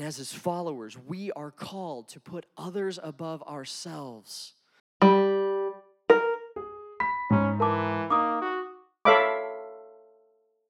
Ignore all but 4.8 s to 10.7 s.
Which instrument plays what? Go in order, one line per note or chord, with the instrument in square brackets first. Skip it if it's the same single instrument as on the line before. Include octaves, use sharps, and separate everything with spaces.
[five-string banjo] G3
A#4
[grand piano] G#4
[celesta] B5 [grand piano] B6
[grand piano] G#2 [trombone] C#4
[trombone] E3 [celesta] A#4 A5 D6
[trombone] A#3 [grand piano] D#4 [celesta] D6 D#6
[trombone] F#4
[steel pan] A4 C#5 E5 F5 B5 D6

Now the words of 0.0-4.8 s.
as his followers, we are called to put others above ourselves